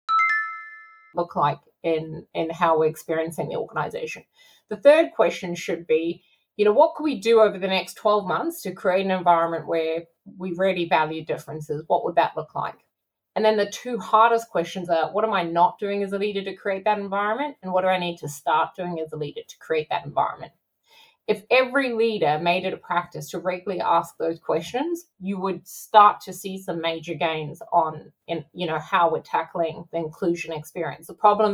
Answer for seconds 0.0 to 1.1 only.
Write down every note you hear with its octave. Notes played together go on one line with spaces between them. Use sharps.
E6
C7
A6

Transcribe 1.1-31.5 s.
look like in, in how we're experiencing the organization? The third question should be, you know, what can we do over the next 12 months to create an environment where we really value differences. What would that look like? And then the two hardest questions are what am I not doing as a leader to create that environment? And what do I need to start doing as a leader to create that environment? If every leader made it a practice to regularly ask those questions, you would start to see some major gains on in you know how we're tackling the inclusion experience. The problem